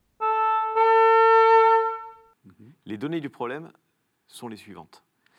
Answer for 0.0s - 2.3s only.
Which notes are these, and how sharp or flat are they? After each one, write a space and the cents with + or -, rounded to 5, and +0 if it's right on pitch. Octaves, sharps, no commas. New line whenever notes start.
A4 +0
A4 +40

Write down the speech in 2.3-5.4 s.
Mhm. Les données du problème sont les suivantes.